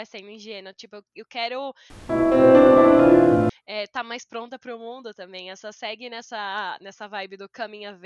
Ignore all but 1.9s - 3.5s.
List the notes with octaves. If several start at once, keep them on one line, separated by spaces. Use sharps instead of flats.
B2 E4
C4
B2
D4
B2
E4
E3 F4
A2